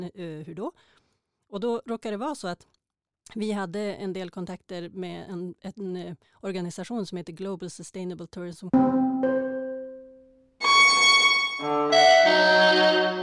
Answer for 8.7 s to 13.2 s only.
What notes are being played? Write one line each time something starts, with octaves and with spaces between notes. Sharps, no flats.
C4
C5
C#6
D3
E5 F#5
F#3 D#4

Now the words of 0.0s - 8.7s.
uh, hur då? Och då råkar det vara så att vi hade en del kontakter med en, en, eh, organisation som heter Global Sustainable Tourism